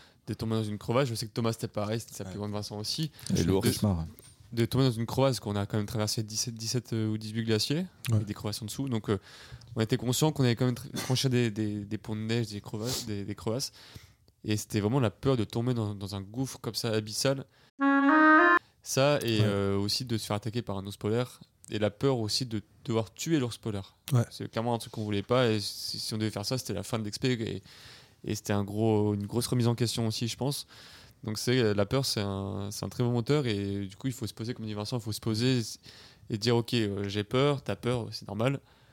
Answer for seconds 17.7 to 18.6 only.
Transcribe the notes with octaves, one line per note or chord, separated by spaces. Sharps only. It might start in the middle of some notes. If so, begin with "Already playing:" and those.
C#4
C#4
D#4
F4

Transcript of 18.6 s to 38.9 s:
Ça, et Ouais. euh, aussi de se faire attaquer par un ours polaire. Et la peur aussi de devoir tuer l'ours polaire. Ouais. C'est clairement un truc qu'on voulait pas. Et si, si on devait faire ça, c'était la fin de l'expé. Et, et c'était un gros, une grosse remise en question aussi, je pense. Donc c'est la peur, c'est un, un très bon moteur. Et du coup, il faut se poser, comme dit Vincent, il faut se poser et dire ok, euh, j'ai peur, t'as peur, c'est normal.